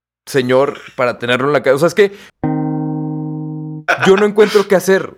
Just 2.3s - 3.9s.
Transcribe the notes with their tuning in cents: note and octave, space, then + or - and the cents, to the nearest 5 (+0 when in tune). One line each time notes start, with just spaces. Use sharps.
D#3 -15 C4 +0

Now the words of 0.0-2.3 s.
señor para tenerlo en la casa. O sea, es que